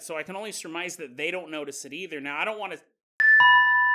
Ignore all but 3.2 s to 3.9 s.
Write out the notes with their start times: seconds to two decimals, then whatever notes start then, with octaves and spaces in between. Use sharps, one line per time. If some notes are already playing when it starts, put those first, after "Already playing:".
Already playing: A6
3.40 B5